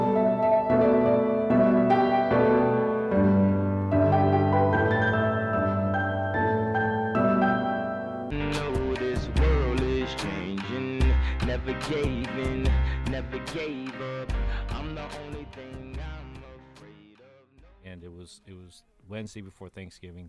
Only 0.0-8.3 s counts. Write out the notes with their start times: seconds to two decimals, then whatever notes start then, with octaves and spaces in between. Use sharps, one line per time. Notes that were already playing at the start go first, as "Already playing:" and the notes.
Already playing: B2 G3 A4 A5
0.15 E5
0.43 E5
0.70 B2 A3 E5
0.81 D5
1.06 D5
1.50 B2 G3 E5
1.90 G4 G5
2.31 B2 A3 D5
3.11 G2 G3
3.91 G2 D3 G3 E5
4.12 G4 G5
4.32 G4 G5
4.52 B4 B5
4.72 A2 A3 G5 G6
4.91 A6
5.02 G6
5.13 E5 E6
5.53 G2 G3 E5 E6
5.94 G5 G6
6.34 A2 A3 A5 A6
6.74 G5 G6
7.15 B2 G3 E5 E6
7.41 G5 G6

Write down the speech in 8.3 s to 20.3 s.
know this world is changing. Never gave in. Never gave up. I'm the only thing and it was it was Wednesday before Thanksgiving.